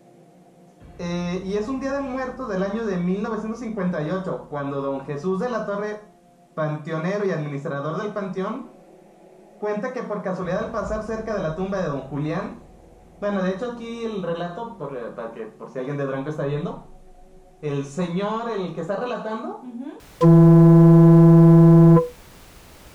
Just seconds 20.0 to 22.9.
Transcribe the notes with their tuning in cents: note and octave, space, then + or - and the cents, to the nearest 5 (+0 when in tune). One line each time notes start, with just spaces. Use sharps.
E3 -15 E4 +40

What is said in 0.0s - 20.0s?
Eh, y es un día de muertos del año de 1958, cuando don Jesús de la Torre, panteonero y administrador del panteón, cuenta que por casualidad al pasar cerca de la tumba de don Julián, bueno, de hecho aquí el relato, por, eh, para que, por si alguien de Durango está viendo, el señor, el que está relatando, Ujú.